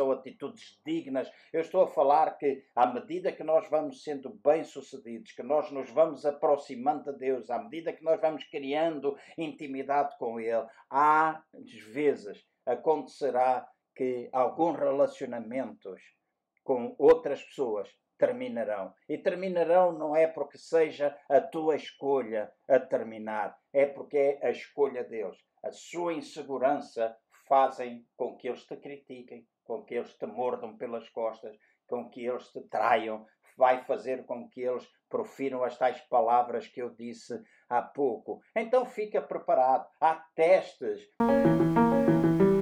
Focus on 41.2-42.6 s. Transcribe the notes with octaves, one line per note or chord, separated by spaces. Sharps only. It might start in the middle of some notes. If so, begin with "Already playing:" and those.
Already playing: A#3
C#4
E3
E3
A#3
C#4
E3
E3
G3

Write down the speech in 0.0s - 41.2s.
são atitudes dignas. Eu estou a falar que, à medida que nós vamos sendo bem-sucedidos, que nós nos vamos aproximando de Deus, à medida que nós vamos criando intimidade com Ele, há vezes acontecerá que alguns relacionamentos com outras pessoas terminarão. E terminarão não é porque seja a tua escolha a terminar, é porque é a escolha deles. A sua insegurança fazem com que eles te critiquem, com que eles te mordam pelas costas, com que eles te traiam, vai fazer com que eles profiram as tais palavras que eu disse há pouco. Então fica preparado. Há testes